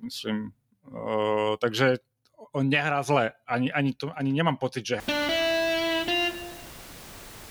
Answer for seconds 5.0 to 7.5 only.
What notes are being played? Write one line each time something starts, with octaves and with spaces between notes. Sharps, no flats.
D4
E4
F4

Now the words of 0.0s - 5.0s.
myslím. Uh, takže on nehrá zle. Ani, ani, to, ani nemám pocit, že